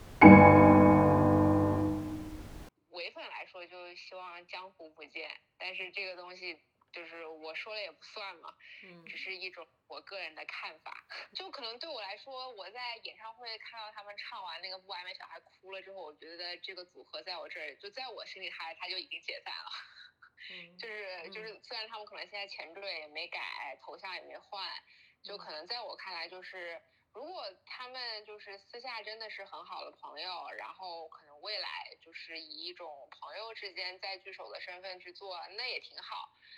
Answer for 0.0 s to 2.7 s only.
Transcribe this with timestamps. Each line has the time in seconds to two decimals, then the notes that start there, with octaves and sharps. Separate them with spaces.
0.21 G1 D#2 G#5 C#7